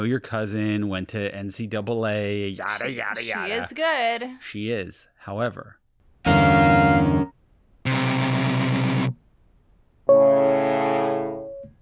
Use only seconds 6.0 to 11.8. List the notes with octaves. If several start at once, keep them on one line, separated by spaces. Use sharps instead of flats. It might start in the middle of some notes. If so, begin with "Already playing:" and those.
E2 G2 D3 C#4 A#4 F5
B1 C3
A2 C#3 C#5